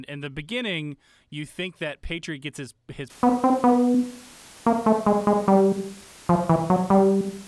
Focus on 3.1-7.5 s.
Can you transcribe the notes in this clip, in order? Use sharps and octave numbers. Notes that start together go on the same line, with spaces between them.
B3
C4
B3
A#3
A3
G#3
G#3
G3
F3
E3
F#3
G3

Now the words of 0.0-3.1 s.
in the beginning, you think that Patriot gets his his